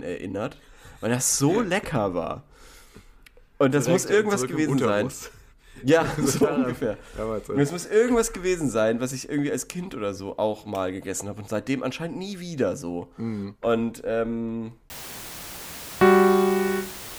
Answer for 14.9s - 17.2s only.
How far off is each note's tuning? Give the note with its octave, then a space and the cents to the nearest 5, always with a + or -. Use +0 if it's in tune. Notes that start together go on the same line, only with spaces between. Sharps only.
G3 +5 F#4 +0